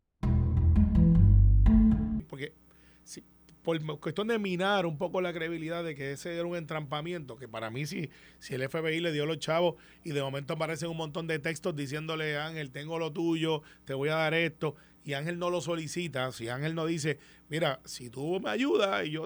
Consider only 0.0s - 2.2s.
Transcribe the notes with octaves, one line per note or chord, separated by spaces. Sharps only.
E1
E2
G#3
E3
G1
A3
D3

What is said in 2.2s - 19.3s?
Porque si, por cuestión de minar un poco la credibilidad de que ese era un entrampamiento, que para mí si, si el FBI le dio a los chavos y de momento aparecen un montón de textos diciéndole, Ángel, tengo lo tuyo, te voy a dar esto, y Ángel no lo solicita, si Ángel no dice, mira, si tú me ayudas y yo